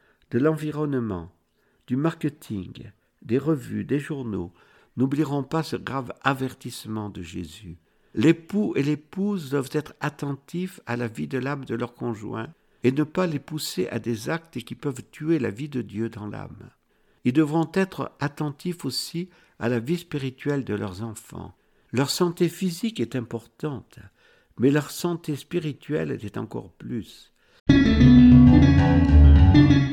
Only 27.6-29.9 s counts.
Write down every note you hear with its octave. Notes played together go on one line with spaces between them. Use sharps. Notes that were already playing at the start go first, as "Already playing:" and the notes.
D3 C#4
D2 A3
C#3 B3
D2
C#3
E2
D4
C#3 C#4
E2
D3
D2
C#3
F#2
C#3 D4
C#4